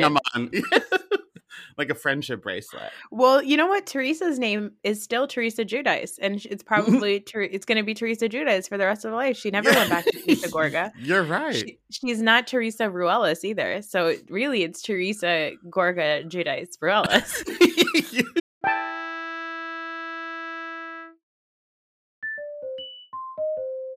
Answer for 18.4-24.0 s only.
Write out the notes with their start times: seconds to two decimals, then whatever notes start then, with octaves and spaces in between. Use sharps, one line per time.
18.64 E4 G5 A5
22.23 A6
22.38 D5
22.62 C5
22.78 F#7
23.13 C6
23.38 D#5
23.57 C5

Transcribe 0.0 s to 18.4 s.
them on. Like a friendship bracelet. well, you know what? Teresa's name is still Teresa Giudice, and it's probably Ter- it's going to be Teresa Giudice for the rest of her life. She never went back to Teresa Gorga. You're right. She, she's not Teresa Ruelas either. So really, it's Teresa Gorga Giudice Ruelas